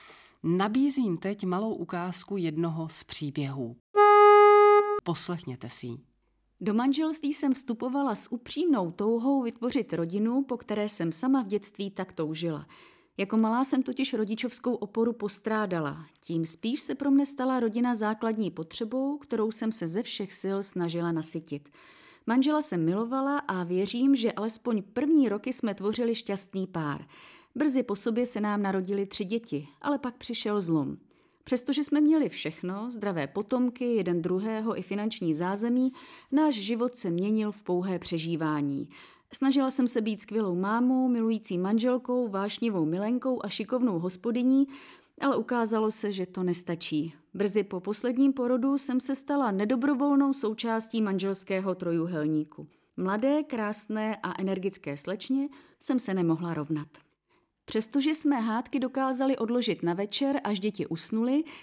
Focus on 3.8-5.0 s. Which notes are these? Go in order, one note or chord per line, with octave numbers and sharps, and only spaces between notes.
G#4